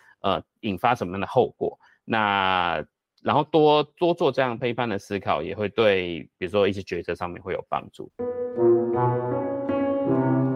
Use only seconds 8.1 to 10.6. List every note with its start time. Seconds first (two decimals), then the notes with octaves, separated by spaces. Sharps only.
8.19 B3
8.56 A#2 B3
8.93 B2 B3
9.31 C#4
9.69 C#4
10.06 C3 E3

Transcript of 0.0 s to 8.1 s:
呃引发什么样的后果。那然后多多做这样批判的思考，也会对比如说一些决策上面会有帮助。